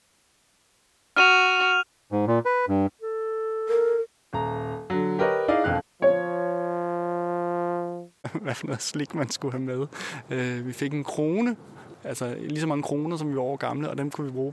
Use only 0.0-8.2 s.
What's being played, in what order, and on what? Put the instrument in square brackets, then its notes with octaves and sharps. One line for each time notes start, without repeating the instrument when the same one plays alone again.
[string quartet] F#4 [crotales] F6 D#7 F7
[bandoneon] G#2
A#2
B4
G2
[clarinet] A4
[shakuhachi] A#4
[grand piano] D#1 A#5
D3 F#3
G4 A#4 B4 C#5 D#5
D#4 E4 G#4 D5 F5
E1 F2 F5 F#6
[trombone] F3 [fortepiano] C#5